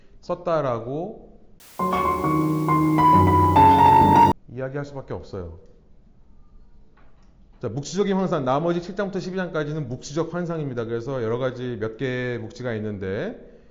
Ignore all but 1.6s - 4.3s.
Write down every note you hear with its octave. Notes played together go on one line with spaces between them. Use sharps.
F#3 C6
C#6
C6
D#3 C#6
D#3 C6
B5
F#2
B5
C#3 A5
A#5
A5
G1
A#5